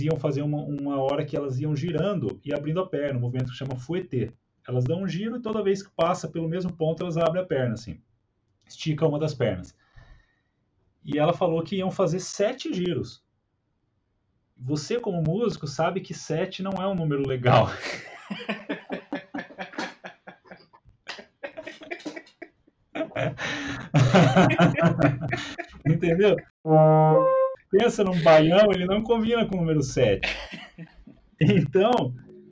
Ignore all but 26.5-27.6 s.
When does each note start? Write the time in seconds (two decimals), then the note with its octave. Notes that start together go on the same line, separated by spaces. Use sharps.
26.67 D#3
27.14 C5